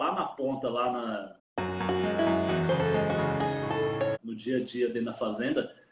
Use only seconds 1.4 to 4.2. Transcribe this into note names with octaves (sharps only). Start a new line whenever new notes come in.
F#2 F#4
F#2
F#4
G#3
E4
F#2
E2 F#4
C#3 C5
A4
G#3
F#4
C#3
D#4 G#4
A2
A4
A2
C#5